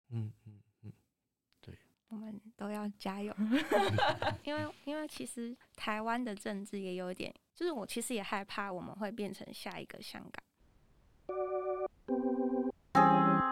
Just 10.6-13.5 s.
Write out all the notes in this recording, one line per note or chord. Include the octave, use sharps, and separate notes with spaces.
F#4 D5
B3 C4 G4
E3 G3 C4 C#4 G#4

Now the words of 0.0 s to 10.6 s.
嗯嗯嗯，对。我们都要加油，因为因为其实台湾的政治也有点，就是我其实也害怕我们会变成下一个香港，